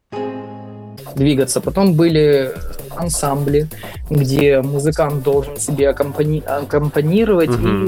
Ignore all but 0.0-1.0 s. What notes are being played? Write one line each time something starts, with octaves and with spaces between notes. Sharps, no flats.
A2 G#3 C4 G#4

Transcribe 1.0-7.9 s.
двигаться. Потом были ансамбли, где музыкант должен себе аккомпани- аккомпанировать Мгм.